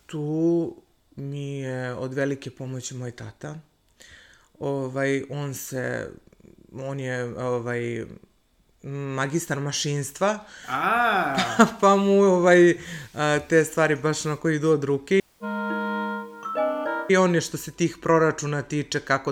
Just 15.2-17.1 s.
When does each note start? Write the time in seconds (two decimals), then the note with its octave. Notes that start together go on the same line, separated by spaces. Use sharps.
15.43 G#3 A#4
15.70 D#4
16.43 C#6 E6
16.55 C4 D4 B4 D#5 G#5
16.86 E4 A#4 D5